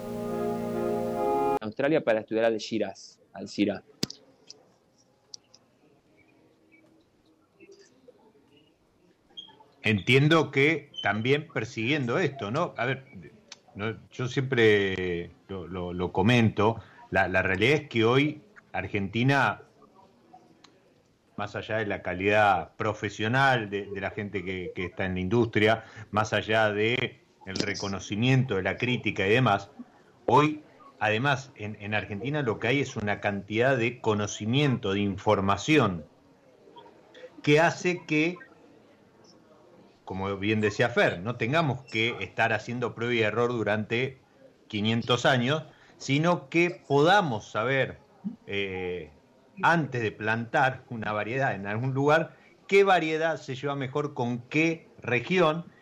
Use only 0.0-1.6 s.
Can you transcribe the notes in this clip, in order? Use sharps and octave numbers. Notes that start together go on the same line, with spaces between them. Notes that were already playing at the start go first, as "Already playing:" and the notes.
Already playing: A#2 F3 G#3
F4 G#4
F4 G#4
F2 C#3 F3 F4 G#4